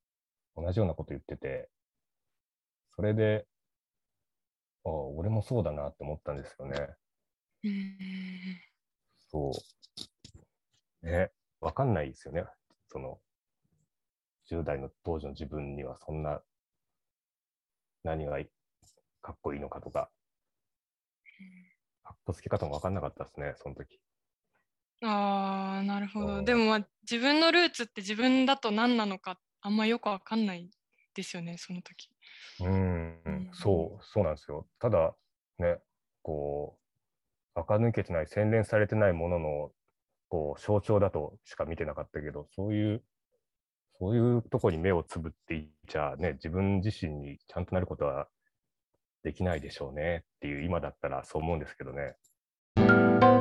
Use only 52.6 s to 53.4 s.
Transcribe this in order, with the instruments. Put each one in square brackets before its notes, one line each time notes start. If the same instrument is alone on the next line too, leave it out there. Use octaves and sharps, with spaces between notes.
[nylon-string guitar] A2 G3 B3
[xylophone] F6
[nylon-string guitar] B3 [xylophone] C5 F#5 C6